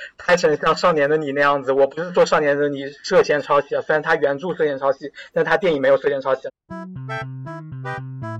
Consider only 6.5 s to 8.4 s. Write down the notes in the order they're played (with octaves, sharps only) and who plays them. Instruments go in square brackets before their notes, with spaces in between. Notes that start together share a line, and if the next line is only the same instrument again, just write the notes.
[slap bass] F#3 [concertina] E4
[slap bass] C3
[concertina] A4 E5 G5
[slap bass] C3
[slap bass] D#3 [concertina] E4
[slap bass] C3
[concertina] G4 B4 D#5 G5
[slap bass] C3
[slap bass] A2 [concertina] E4